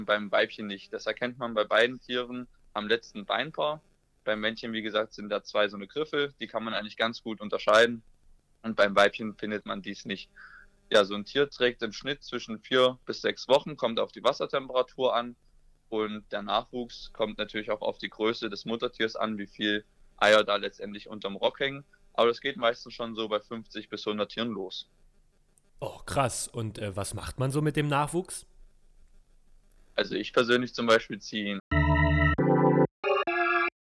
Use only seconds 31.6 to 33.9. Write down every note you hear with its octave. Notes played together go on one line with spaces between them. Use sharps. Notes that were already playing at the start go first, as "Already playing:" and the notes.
D#2 D3 E5 A#5 B5
D3 F3 C4 G4 A4 B4
G4 G#4 C#5 D5 D#6 F6
F4 F5 G#5 D6 E6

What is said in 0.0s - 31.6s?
beim Weibchen nicht. Das erkennt man bei beiden Tieren am letzten Beinpaar. Beim Männchen, wie gesagt, sind da zwei so eine Griffel, die kann man eigentlich ganz gut unterscheiden. Und beim Weibchen findet man dies nicht. Ja, so ein Tier trägt im Schnitt zwischen vier bis sechs Wochen, kommt auf die Wassertemperatur an. Und der Nachwuchs kommt natürlich auch auf die Größe des Muttertiers an, wie viel Eier da letztendlich unterm Rock hängen. Aber das geht meistens schon so bei 50 bis 100 Tieren los. Oh, krass. Und äh, was macht man so mit dem Nachwuchs? Also ich persönlich zum Beispiel ziehe ihn